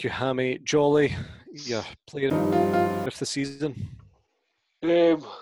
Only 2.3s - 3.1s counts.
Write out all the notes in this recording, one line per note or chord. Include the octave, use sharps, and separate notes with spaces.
G2 F3 D#4
F4
F4